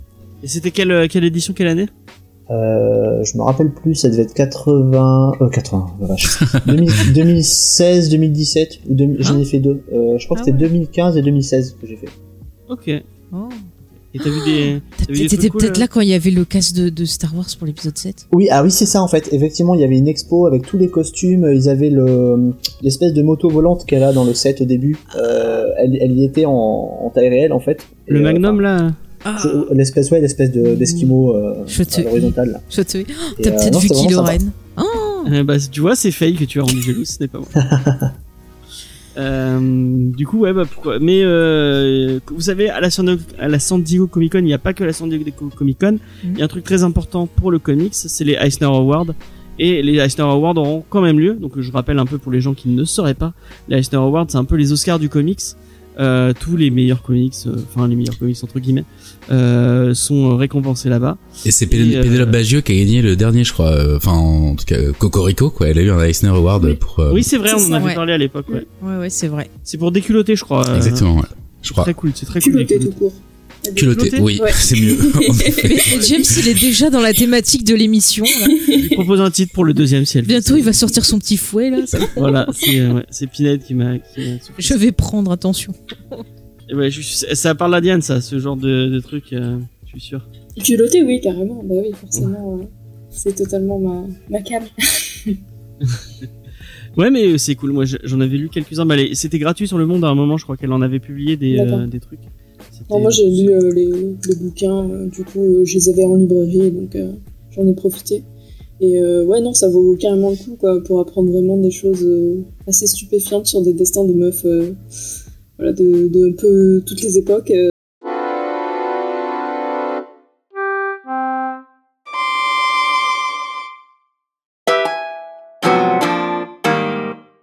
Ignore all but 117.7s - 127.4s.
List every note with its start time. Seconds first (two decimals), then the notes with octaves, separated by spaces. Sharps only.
118.04 C4 D4 F4 F#4 A4 B4
120.53 G4
121.07 C4
122.11 C6 D6
124.67 G4 B4 E5
124.85 G#5
125.62 G#2 C3 F3 F#3 B3 F#4
126.01 F2 F3 A#3 D4
126.64 G#2 D#3 G3 A#3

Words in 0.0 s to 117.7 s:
Et c'était quelle, quelle édition, quelle année? Euh, je me rappelle plus, ça devait être 80, euh, 80, la vache. 2000 2016, 2017, ou 2000 j'en ai fait deux. Euh, je crois que Ah c'était ouais. 2015 et 2016 que j'ai fait. Ok. Oh. T'as- vu des T'étais cool, peut-être euh là quand il y avait le casque de, de Star Wars pour l'épisode 7 Oui, ah oui, c'est ça en fait. Effectivement, il y avait une expo avec tous les costumes. Ils avaient le l'espèce de moto volante qu'elle a dans le set au début. Euh, elle, elle y était en, en taille réelle en fait. Et, Le euh, Magnum là. Ah, l'espèce ouais, l'espèce de d'esquimau euh, Je te- à l'horizontale. là. je te... Et, T'as euh, peut-être non, vu Kylo. Ren. Oh Euh, bah, tu vois, c'est Faye que tu as rendu jaloux, ce n'est pas moi. Euh, du coup, ouais, bah pourquoi Mais euh, vous savez, à la, San, à la San Diego Comic Con, il n'y a pas que la San Diego Comic Con. Il y a un truc très important pour le comics, c'est les Eisner Awards. Et les Eisner Awards auront quand même lieu. Donc, je rappelle un peu pour les gens qui ne sauraient pas, les Eisner Awards, c'est un peu les Oscars du comics. Euh, tous les meilleurs comics, euh, enfin les meilleurs comics entre guillemets, euh, sont récompensés là-bas. Et c'est Pénélope euh, Baggio qui a gagné le dernier, je crois. euh, Enfin, en tout cas, Cocorico, quoi. Elle a eu un Eisner Award Oui. pour. euh, oui, c'est vrai, on en avait ouais. parlé à l'époque. Ouais. Ouais, ouais, c'est vrai. C'est pour déculoter, je crois. euh, Exactement, ouais. Je crois. Très cool, c'est très cool. Culotté les tout court. Culotté, Culotté oui, Ouais. c'est mieux. James, il est déjà dans la thématique de l'émission. Je lui propose un titre pour le deuxième fait Bientôt, il va sortir son petit fouet, là. Voilà, c'est euh, ouais, Pinhead qui m'a. Je vais prendre, attention. Et ouais, je suis- ça parle à Diane, ça, ce genre de, de truc. euh, je suis sûr. Culotté, oui, carrément. Bah oui, forcément. euh, c'est totalement ma, ma cam. Ouais, mais c'est cool. Moi, je- j'en avais lu quelques-uns. Bah, C'était gratuit sur le Monde à un moment. Je crois qu'elle en avait publié des, euh, des trucs. Non, moi j'ai lu euh, les, les bouquins, euh, du coup euh, je les avais en librairie, donc j'en ai profité. Et ouais, non, ça vaut carrément le coup quoi, pour apprendre vraiment des choses assez stupéfiantes sur des destins de meufs voilà, de, de un peu toutes les époques.